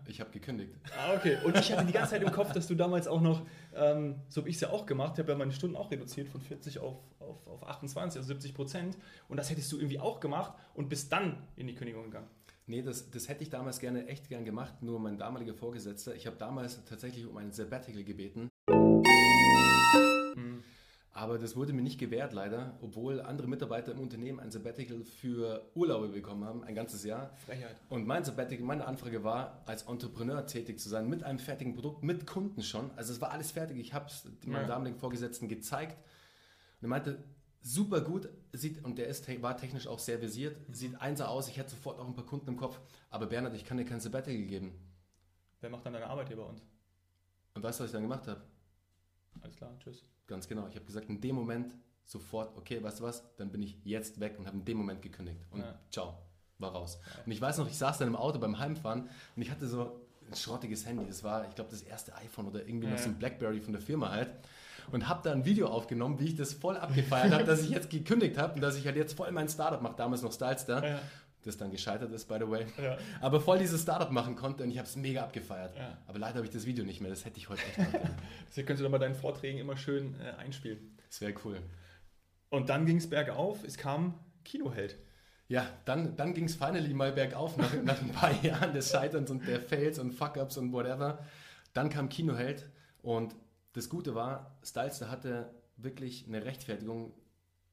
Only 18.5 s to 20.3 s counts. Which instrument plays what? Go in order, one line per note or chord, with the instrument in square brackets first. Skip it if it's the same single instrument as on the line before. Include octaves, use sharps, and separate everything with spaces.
[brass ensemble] A1 [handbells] G#4 B4 A5
[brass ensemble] C2 B3 [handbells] F#4 G5 [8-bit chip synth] A#5 [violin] C#7
[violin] E6
[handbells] D4 C5